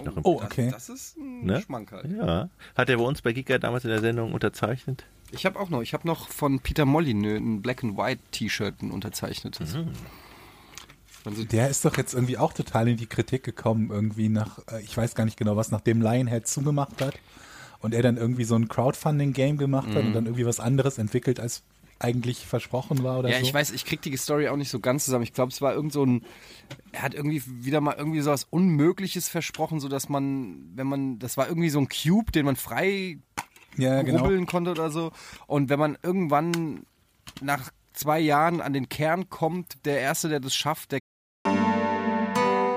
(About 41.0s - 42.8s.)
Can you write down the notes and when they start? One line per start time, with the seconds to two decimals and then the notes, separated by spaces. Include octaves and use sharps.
41.45 G2 A3 A#3
42.35 B3 G4 C7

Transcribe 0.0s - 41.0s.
noch im Oh, okay. Das, das ist ein Ne? Schmankerl. Ja. Hat er bei uns bei Giga damals in der Sendung unterzeichnet? Ich habe auch noch, ich habe noch von Peter Molyneux ein Black and White T-Shirt, ein unterzeichnetes. Mhm. Der ist doch jetzt irgendwie auch total in die Kritik gekommen, irgendwie nach, äh, ich weiß gar nicht genau was, nachdem Lionhead zugemacht hat und er dann irgendwie so ein Crowdfunding-Game gemacht hat und dann irgendwie was anderes entwickelt, als eigentlich versprochen war oder ja, so. ich weiß, ich krieg die Story auch nicht so ganz zusammen. Ich glaube, es war irgend so ein, er hat irgendwie wieder mal irgendwie so was Unmögliches versprochen, so dass man, wenn man, das war irgendwie so ein Cube, den man frei ja, genau. konnte oder so. Und wenn man irgendwann nach zwei Jahren an den Kern kommt, der Erste, der das schafft, der